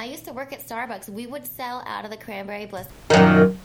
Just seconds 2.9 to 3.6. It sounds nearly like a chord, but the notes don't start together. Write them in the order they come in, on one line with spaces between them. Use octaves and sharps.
D#3 F#2 A#2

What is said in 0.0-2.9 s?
I used to work at Starbucks, we would sell out of the cranberry bliss